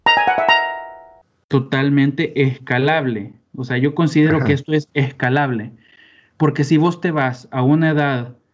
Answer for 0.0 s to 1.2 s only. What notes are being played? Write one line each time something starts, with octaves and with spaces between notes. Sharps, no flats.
A#5
G#5
F#5
E5
A#5